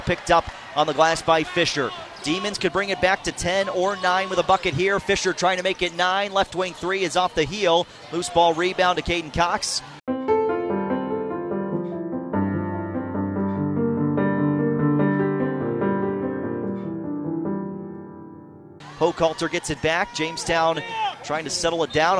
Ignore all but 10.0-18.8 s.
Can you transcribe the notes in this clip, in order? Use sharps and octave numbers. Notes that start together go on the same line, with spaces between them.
C4
A4
F4
G3
C4
A4
F4
G3
F3
E4
C4
G2
F3
E4
C4
G2
G3
D3
A#3
D3
G3
D3
A#3
D3
G3
G4
C4
A#2
G3
G4
C4
A#2
G3
E3
D4
E3
G3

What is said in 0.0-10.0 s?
picked up on the glass by Fisher. Demons could bring it back to 10 or 9 with a bucket here. Fisher trying to make it 9. Left wing 3 is off the heel. Loose ball rebound to Caden Cox.